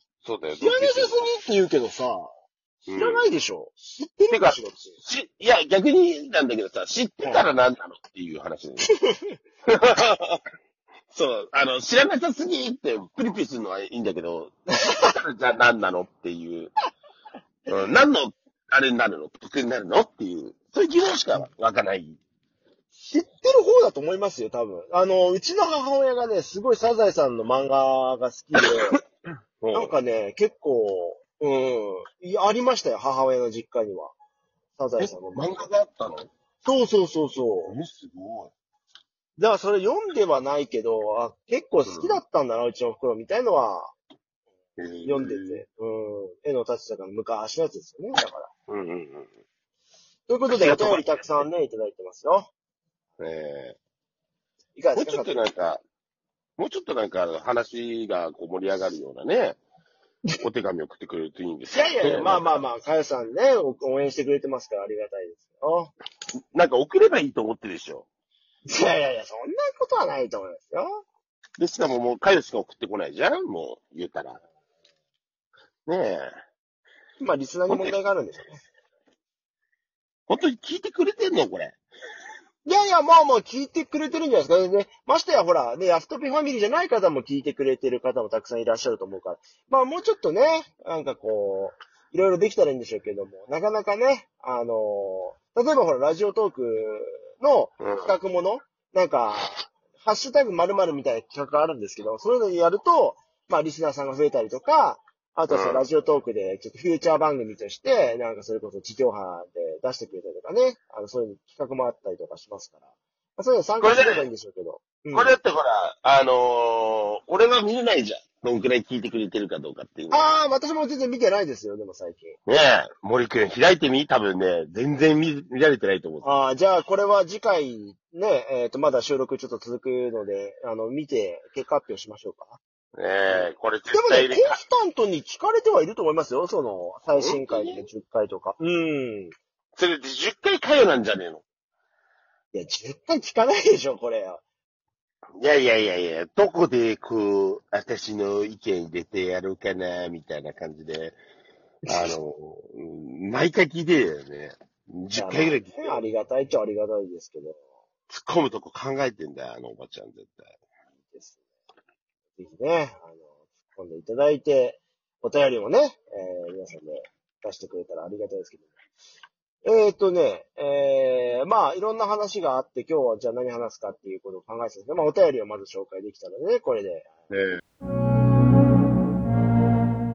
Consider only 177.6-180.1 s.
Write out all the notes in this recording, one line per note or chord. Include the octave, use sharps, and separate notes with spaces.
B1 B2 F#3 A3 C#4
A#1 A#3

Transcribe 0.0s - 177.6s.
そうだよ。で。知らなさすぎって言うけどさ、知らないでしょ、知ってるかしらって。し、いや、逆になんだけどさ、知ってたら何なのっていう話だよねそう、あの、知らなさすぎってプリプリするのはいいんだけど、知ってたらじゃあ何なのっていう、うん、何のあれになるの得になるのっていう、そういう疑問しか湧かない。知ってる方だだと思いますよ、多分。あの、うちの母親がね、すごいサザエさんの漫画が好きで、なんかね、結構、うん、いやありましたよ、母親の実家には。サザエさんの漫漫画があったの？そうそうそうそう。え、すごい。だからそれ読んではないけど、あ、結構好きだったんだな、うちの袋みたいのは読んでて。うん。絵の立ちたから昔のやつですよね、だから。うんうんうん。ということで、お便りたくさんね、いただいてますよ。えいかがですか？えもうちょっとなんか、もうちょっとなんか話がこう盛り上がるようなね、お手紙送ってくれるといいんですよいやいやいや、まあまあまあ、かよさんね、お応援してくれてますからありがたいですよ。なんか送ればいいと思ってるでしょ。いやいやいや、そんなことはないと思いますよ。で、しかももう、カヨしか送ってこないじゃんもう、言うたら。ねえ。まあ、リスナーに問題があるんでしょうね。本当に聞いてくれてんのこれ。いやいや、まあまあ聞いてくれてるんじゃないですかね。ましてやほら、ね、ヤフトピファミリーじゃない方も聞いてくれてる方もたくさんいらっしゃると思うから。まあもうちょっとね、なんかこう、いろいろできたらいいんでしょうけども、なかなかね、あのー例えばほら、ラジオトークのうん。企画もの、なんか、ハッシュタグ〇〇みたいな企画があるんですけど、そういうのやると、まあリスナーさんが増えたりとか、あとはラジオトークでちょっとフューチャー番組として、なんかそれこそ地上波で出してくれたりとかね、あの、そういう企画もあったりとかしますから。まあそういうの参加すればいいんでしょうけど。うんこれだってほら、あのー、俺は見れないじゃん。どんくらい聞いてくれてるかどうかっていう。ああ、私も全然見てないですよ、でも最近。ねえ、森くん開いてみ？多分ね、全然見、見られてないと思う。ああ、じゃあこれは次回ね、えっ、と、まだ収録ちょっと続くので、あの、見て結果発表しましょうか。ね え、これでもね、コンスタントに聞かれてはいると思いますよ、その、最新回で10回とか。うん。い それで10回かよなんじゃねえの？や、10回聞かないでしょ、これ。いやいやいやいや、どこでこう、私の意見入れてやるかな、みたいな感じで、あの、うん毎回聞いてるよね。10回ぐらい聞いてる。ありがたいっちゃありがたいですけど。突っ込むとこ考えてんだよ、あのおばちゃん絶対。ですね。ぜひね、あの、突っ込んでいただいて、お便りもね、えー皆さんで出してくれたらありがたいですけど。えーっとね、えー、まあ、いろんな話があって、今日はじゃあ何話すかっていうことを考えてたんですけど、まあ、お便りをまず紹介できたのでね、これで、え